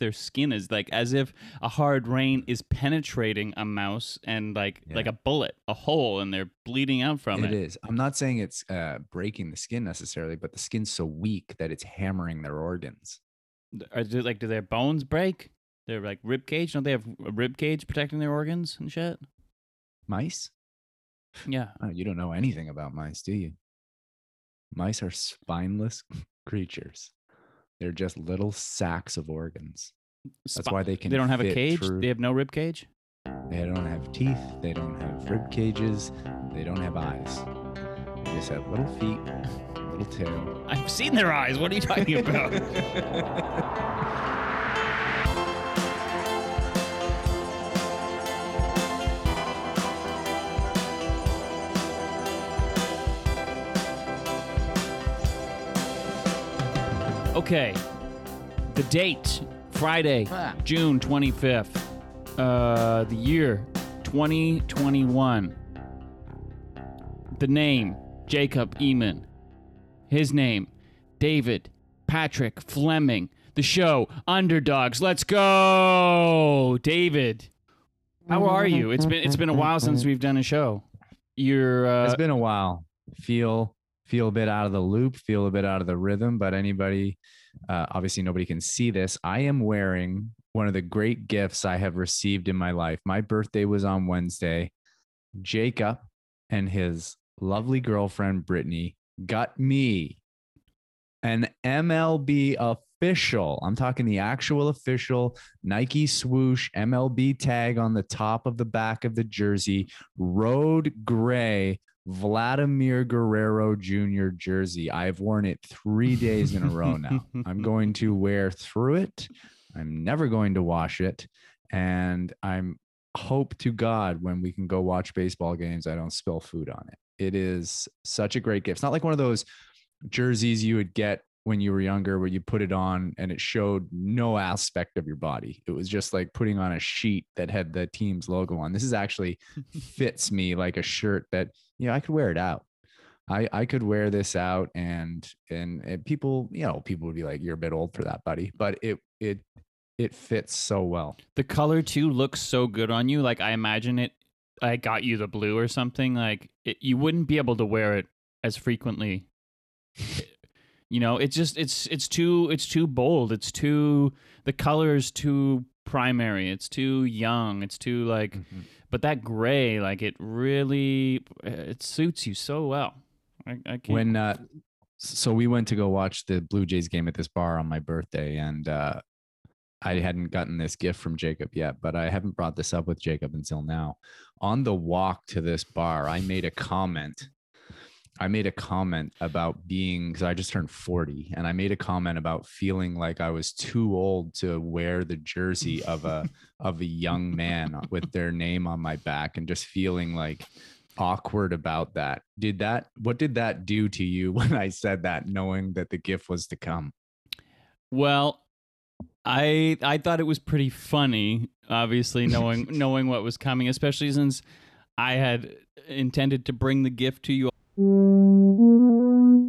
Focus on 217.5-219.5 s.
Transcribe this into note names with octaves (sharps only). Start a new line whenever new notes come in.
G3
A#3
B3
A#3
B3